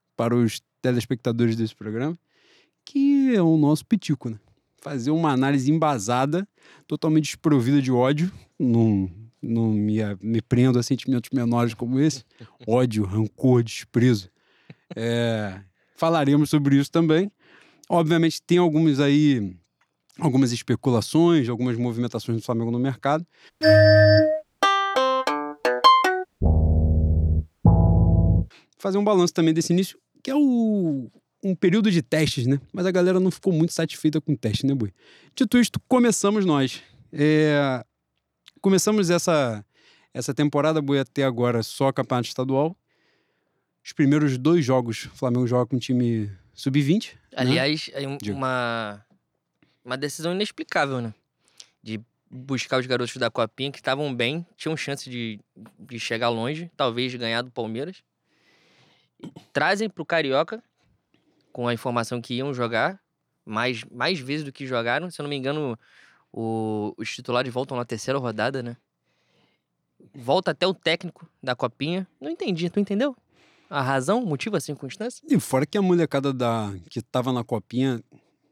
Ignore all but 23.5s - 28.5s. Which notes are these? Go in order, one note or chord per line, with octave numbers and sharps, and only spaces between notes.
G#2 D#5 G6 A6
G4
C4
D3
B2
C6
F#4
F#1 D#2
A#1 F#2 A2 E3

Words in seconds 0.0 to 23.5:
para os telespectadores desse programa, que é o nosso pitico, né? Fazer uma análise embasada, totalmente desprovida de ódio. Não, não me, me prendo a sentimentos menores como esse. Ódio, rancor, desprezo. É, falaremos sobre isso também. Obviamente, tem alguns aí, algumas especulações, algumas movimentações do Flamengo no mercado.